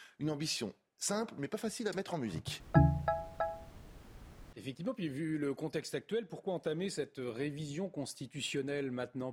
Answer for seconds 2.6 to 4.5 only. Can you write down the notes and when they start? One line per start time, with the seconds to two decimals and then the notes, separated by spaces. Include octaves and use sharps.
2.74 D#2 C#3 E3 E5 G#5
3.08 E5 G#5
3.40 E5 G#5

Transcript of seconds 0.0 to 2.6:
une ambition simple, mais pas facile à mettre en musique.